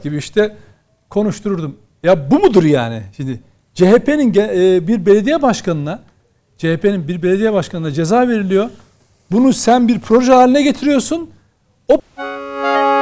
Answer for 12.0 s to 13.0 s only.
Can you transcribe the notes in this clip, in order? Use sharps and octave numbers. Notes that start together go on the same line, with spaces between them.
C#4 G#4 F#5
F5
D#5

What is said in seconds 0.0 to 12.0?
gibi işte konuştururdum. Ya bu mudur yani? Şimdi CHP'nin e, bir belediye başkanına CHP'nin bir belediye başkanına ceza veriliyor. Bunu sen bir proje haline getiriyorsun. O